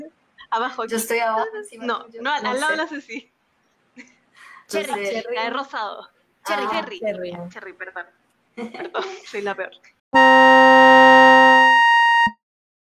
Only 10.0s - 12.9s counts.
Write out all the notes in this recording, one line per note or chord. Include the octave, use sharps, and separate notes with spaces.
C4 A#5